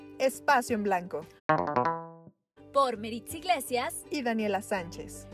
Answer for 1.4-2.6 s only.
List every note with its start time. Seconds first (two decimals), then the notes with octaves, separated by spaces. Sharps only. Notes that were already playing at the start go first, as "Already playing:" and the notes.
1.49 D#3
1.58 F2
1.67 D3
1.76 B2
1.85 E3